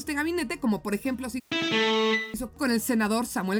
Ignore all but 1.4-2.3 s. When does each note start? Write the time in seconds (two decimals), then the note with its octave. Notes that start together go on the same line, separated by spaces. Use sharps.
1.52 E4
1.62 E4
1.72 A3